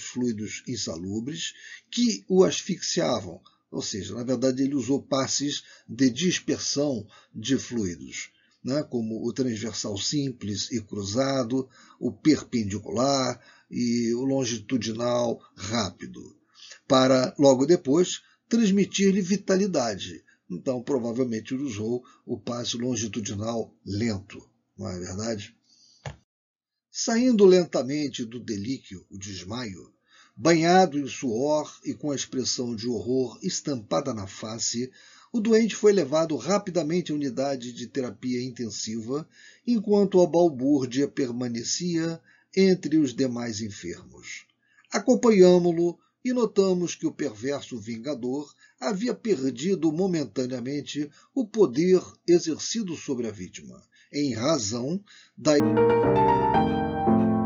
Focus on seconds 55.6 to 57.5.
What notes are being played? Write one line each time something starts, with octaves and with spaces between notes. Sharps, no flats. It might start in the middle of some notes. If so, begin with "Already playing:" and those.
Already playing: A#2 A3 D#4
A#4
A#4
C2 C3 G3 D4 A#4
A5
A#5
A5
F2 D#3 A3 D#4 G5
A2 F3 A3 C4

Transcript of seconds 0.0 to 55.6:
fluidos insalubres, que o asfixiavam, ou seja, na verdade ele usou passes de dispersão de fluidos, né, como o transversal simples e cruzado, o perpendicular e o longitudinal rápido, para logo depois transmitir-lhe vitalidade. Então, provavelmente ele usou o passe longitudinal lento não é verdade? Saindo lentamente do delíquio, o desmaio, banhado em suor e com a expressão de horror estampada na face, o doente foi levado rapidamente à unidade de terapia intensiva, enquanto a balbúrdia permanecia entre os demais enfermos. Acompanhámo-lo e notamos que o perverso vingador havia perdido momentaneamente o poder exercido sobre a vítima, em razão da